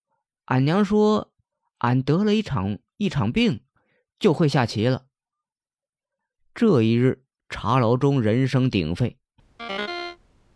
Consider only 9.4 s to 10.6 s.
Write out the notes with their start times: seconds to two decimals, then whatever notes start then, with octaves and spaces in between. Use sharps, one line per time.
9.60 A#3
9.69 G3
9.78 G#3
9.88 F4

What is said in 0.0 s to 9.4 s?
俺娘说，俺得了一场一场病，就会下棋了。”这一日，茶楼中人声鼎沸。